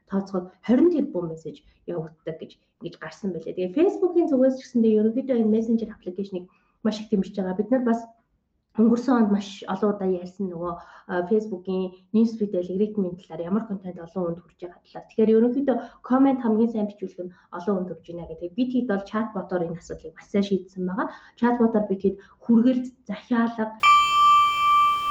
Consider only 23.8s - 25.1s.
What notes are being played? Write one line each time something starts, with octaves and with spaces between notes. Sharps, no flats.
D6 D7 G7